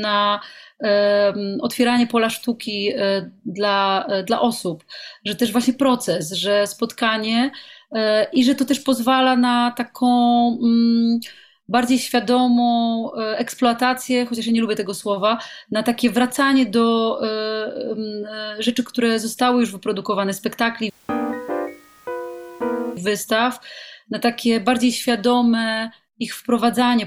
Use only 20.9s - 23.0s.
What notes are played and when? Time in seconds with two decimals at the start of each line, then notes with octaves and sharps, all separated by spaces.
21.09 A#3 B3 D4 G5 D#6 G#6
21.30 B4 A#6
21.48 D4 F4 G4 B4 C5 D5
21.67 C#7
22.07 F4 B4
22.60 A#3 B3 E4 A#4 B4